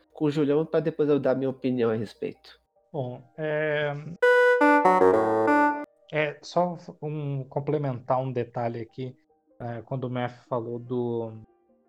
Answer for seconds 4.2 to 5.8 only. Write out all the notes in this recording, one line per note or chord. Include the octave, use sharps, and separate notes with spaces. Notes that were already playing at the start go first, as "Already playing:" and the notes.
B4
D4
F#3
F#2
A2
D4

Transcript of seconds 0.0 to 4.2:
com o Julião para depois eu dar minha opinião a respeito. Bom, é,